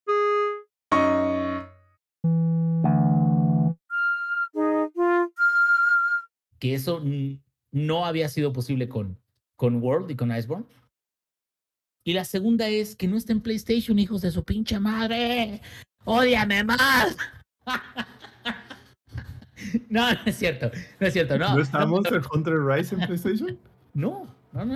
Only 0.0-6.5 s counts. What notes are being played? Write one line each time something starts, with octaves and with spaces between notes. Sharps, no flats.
G#4
F#2 D#4 D#5 C#6
E3
D2
F6
D#4 G#4
F4
F6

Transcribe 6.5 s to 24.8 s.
que eso no había sido posible con, con World y con Iceborne. Y la segunda es que no está en PlayStation, hijos de su pinche madre. ¡Ódiame más! no, no es cierto. No es cierto, no. ¿No está Monster Hunter Rise en PlayStation? No, no, no